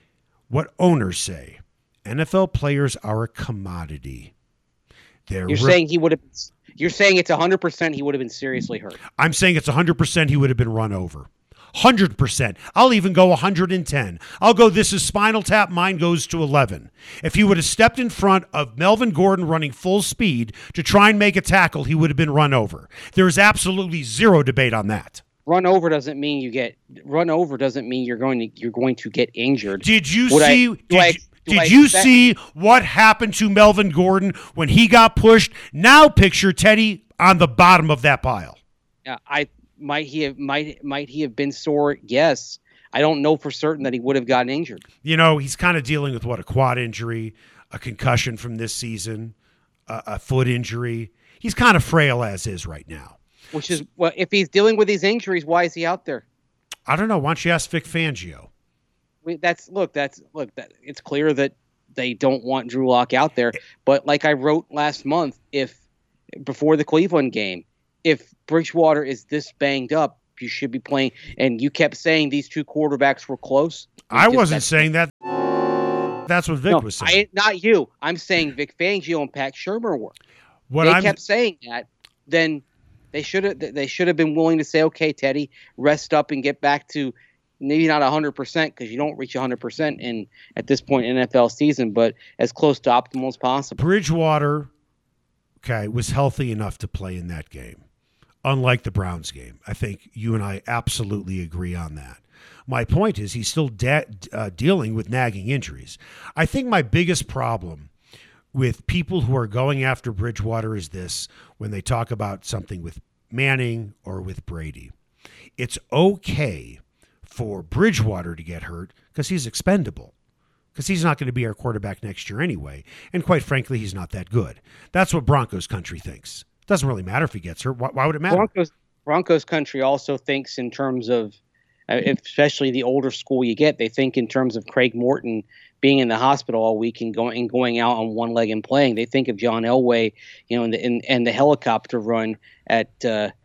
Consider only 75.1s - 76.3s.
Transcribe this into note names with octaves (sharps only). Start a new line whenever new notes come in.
A#2 D#3 C4 C#4 F#4 A5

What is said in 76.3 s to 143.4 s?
That's what Vic No, was saying. I, not you. I'm saying Vic Fangio and Pat Shurmur were. what I'm kept saying that. Then they should have. They should have been willing to say, "Okay, Teddy, rest up and get back to maybe not 100 percent because you don't reach 100 percent in at this point in NFL season, but as close to optimal as possible." Bridgewater, okay, was healthy enough to play in that game, unlike the Browns game. I think you and I absolutely agree on that. My point is he's still de- uh, dealing with nagging injuries. I think my biggest problem with people who are going after Bridgewater is this when they talk about something with Manning or with Brady. It's okay for Bridgewater to get hurt because he's expendable because he's not going to be our quarterback next year anyway. And quite frankly, he's not that good. That's what Broncos country thinks. It Doesn't really matter if he gets hurt. Why, why would it matter? Broncos Broncos country also thinks in terms of, uh, especially the older school you get, they think in terms of Craig Morton being in the hospital all week and going and going out on one leg and playing. They think of John Elway, you know, and the in, and the helicopter run at uh,